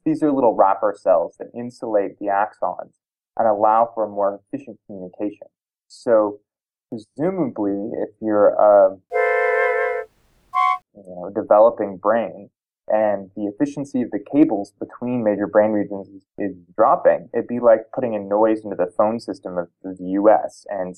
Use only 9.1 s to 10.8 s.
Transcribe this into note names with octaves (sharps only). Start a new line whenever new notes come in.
A4 B4 C5 F5
F#5 C6 C#6